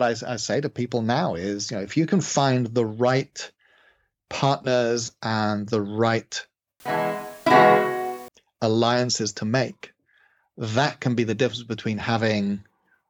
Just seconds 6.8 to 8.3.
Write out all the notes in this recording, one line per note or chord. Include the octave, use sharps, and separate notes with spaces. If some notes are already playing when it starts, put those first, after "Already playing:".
E3 G#3 B3
E4
C#3 E3 G#3 B3 F#4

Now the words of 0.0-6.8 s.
I, I, say to people now is you know if you can find the right partners and the right